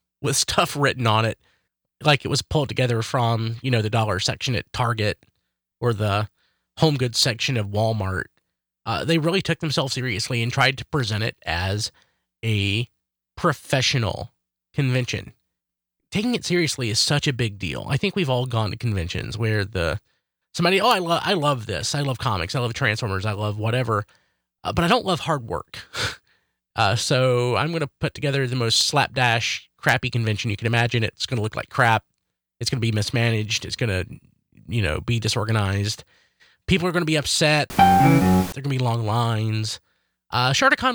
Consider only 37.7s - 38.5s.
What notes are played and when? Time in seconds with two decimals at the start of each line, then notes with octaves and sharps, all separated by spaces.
37.79 F#2 G5
38.00 C#3 E3
38.21 F#2